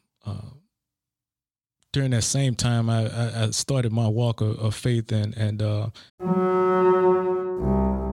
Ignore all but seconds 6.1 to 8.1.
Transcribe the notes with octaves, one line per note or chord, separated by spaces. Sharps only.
F#3
C2